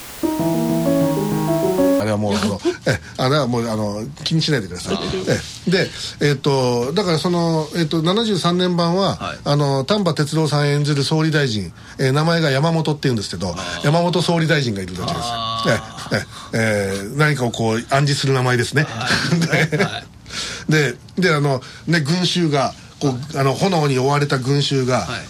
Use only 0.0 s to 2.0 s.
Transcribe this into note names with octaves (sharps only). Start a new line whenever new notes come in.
D#4
E3
A#3
E3
C#4
D#3
G#3
D#3
E4
F#3
C#4